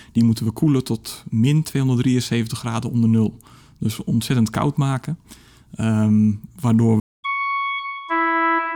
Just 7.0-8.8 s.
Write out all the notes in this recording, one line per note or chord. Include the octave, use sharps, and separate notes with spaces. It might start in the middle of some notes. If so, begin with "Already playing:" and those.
C#6
E4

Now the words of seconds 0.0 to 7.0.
die moeten we koelen tot min 273 graden onder nul. Dus ontzettend koud maken. Ehm, waardoor